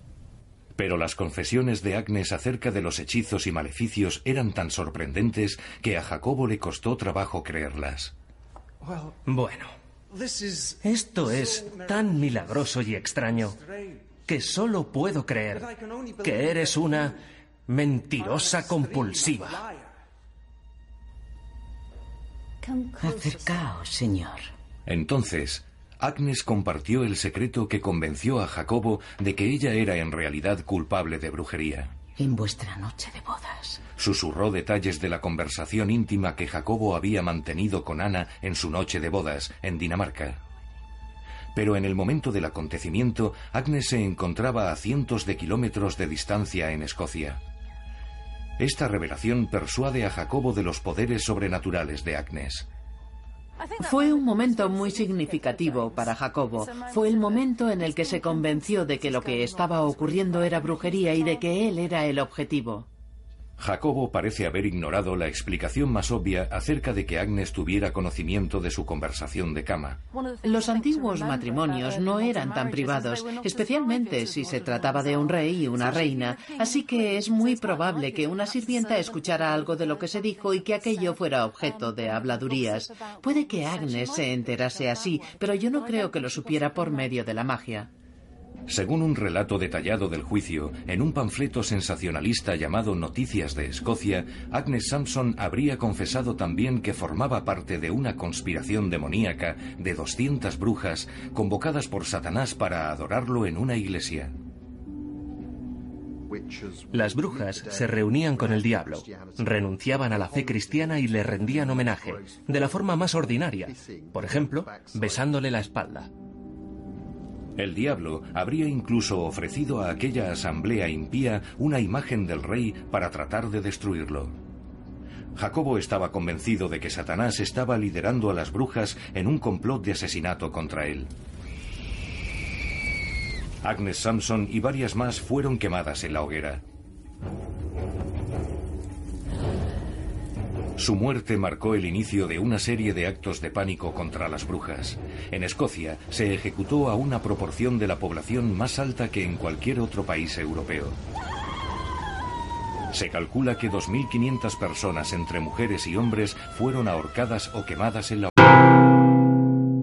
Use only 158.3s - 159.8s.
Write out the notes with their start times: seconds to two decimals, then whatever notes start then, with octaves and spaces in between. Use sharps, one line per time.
158.38 C3 E3 A#3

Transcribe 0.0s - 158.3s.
Pero las confesiones de Agnes acerca de los hechizos y maleficios eran tan sorprendentes que a Jacobo le costó trabajo creerlas. Bueno, esto es tan milagroso y extraño que solo puedo creer que eres una mentirosa compulsiva. Acercaos, señor. Entonces, Agnes compartió el secreto que convenció a Jacobo de que ella era en realidad culpable de brujería. En vuestra noche de bodas. Susurró detalles de la conversación íntima que Jacobo había mantenido con Ana en su noche de bodas en Dinamarca. Pero en el momento del acontecimiento, Agnes se encontraba a cientos de kilómetros de distancia en Escocia. Esta revelación persuade a Jacobo de los poderes sobrenaturales de Agnes. Fue un momento muy significativo para Jacobo. Fue el momento en el que se convenció de que lo que estaba ocurriendo era brujería y de que él era el objetivo. Jacobo parece haber ignorado la explicación más obvia acerca de que Agnes tuviera conocimiento de su conversación de cama. Los antiguos matrimonios no eran tan privados, especialmente si se trataba de un rey y una reina, así que es muy probable que una sirvienta escuchara algo de lo que se dijo y que aquello fuera objeto de habladurías. Puede que Agnes se enterase así, pero yo no creo que lo supiera por medio de la magia. Según un relato detallado del juicio, en un panfleto sensacionalista llamado Noticias de Escocia, Agnes Sampson habría confesado también que formaba parte de una conspiración demoníaca de 200 brujas convocadas por Satanás para adorarlo en una iglesia. Las brujas se reunían con el diablo, renunciaban a la fe cristiana y le rendían homenaje, de la forma más ordinaria, por ejemplo, besándole la espalda. El diablo habría incluso ofrecido a aquella asamblea impía una imagen del rey para tratar de destruirlo. Jacobo estaba convencido de que Satanás estaba liderando a las brujas en un complot de asesinato contra él. Agnes Sampson y varias más fueron quemadas en la hoguera. Su muerte marcó el inicio de una serie de actos de pánico contra las brujas. En Escocia se ejecutó a una proporción de la población más alta que en cualquier otro país europeo. Se calcula que 2.500 personas entre mujeres y hombres fueron ahorcadas o quemadas en la